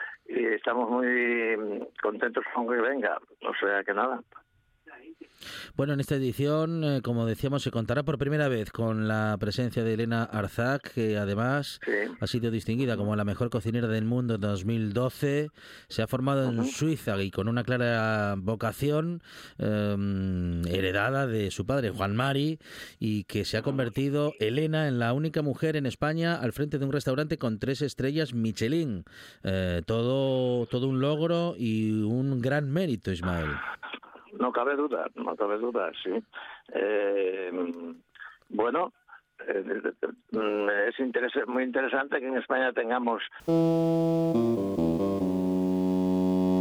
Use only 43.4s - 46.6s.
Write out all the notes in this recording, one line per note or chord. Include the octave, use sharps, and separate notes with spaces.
E3
A#2
G2
E2
G2
F#2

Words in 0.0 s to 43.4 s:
y estamos muy contentos con que venga. O sea que nada. Bueno, en esta edición, eh, como decíamos, se contará por primera vez con la presencia de Elena Arzak, que además ha sido distinguida como la mejor cocinera del mundo en 2012. Se ha formado en Suiza y con una clara vocación em, heredada de su padre, Juan Mari, y que se ha convertido Elena en la única mujer en España al frente de un restaurante con tres estrellas Michelin. Eh, todo, todo un logro y un gran mérito, Ismael. No cabe duda, no cabe duda, sí. Eh, bueno, eh, es muy interesante que en España tengamos